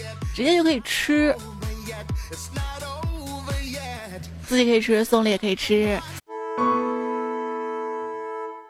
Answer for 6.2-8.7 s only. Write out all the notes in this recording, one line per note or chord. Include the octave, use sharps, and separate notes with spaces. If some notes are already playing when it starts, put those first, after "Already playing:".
E4 A4
B3 C#6